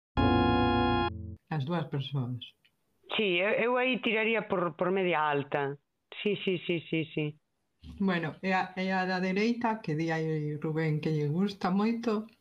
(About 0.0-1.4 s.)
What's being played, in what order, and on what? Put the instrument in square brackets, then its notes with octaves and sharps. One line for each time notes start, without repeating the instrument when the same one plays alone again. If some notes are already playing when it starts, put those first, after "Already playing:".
[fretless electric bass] A#1 C#4 [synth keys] F2 A2 [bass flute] B3 [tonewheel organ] F4 G#5